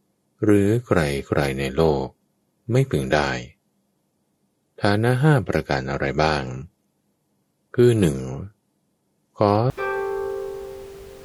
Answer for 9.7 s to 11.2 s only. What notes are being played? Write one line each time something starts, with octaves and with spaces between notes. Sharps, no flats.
G4 A4 C5 G5 C#6 D6